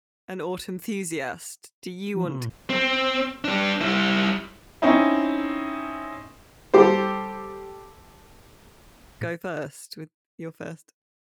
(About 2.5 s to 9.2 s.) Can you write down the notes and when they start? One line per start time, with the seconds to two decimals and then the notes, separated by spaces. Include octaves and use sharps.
2.70 C4
3.44 G3 D4
3.81 G3 E4
4.82 C4 C#4 D#4 E4
6.74 G3 G4 A4 C5